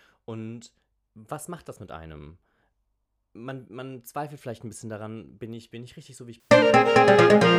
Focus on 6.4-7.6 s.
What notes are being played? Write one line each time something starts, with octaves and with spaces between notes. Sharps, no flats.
D4 C5
A#4
C4 G#4
A#4
C4 G#4
G3
F3
G#3
F3 A#4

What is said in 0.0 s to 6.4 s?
Und was macht das mit einem? Man, man zweifelt vielleicht ein bisschen daran, bin ich, bin ich richtig so, wie ich